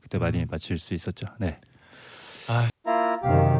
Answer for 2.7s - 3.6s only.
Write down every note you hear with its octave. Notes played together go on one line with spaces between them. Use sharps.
A#3 E4 F4 A#5
F#2 C3 D#3 G4 F5